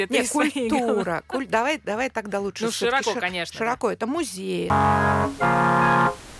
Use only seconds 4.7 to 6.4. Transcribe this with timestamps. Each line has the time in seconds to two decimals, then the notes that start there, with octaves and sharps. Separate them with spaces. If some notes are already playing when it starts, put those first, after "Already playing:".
Already playing: F#2 C#3 G#3
4.99 G#4
5.40 C#3 F3 A#3 F4 F5
5.81 G#5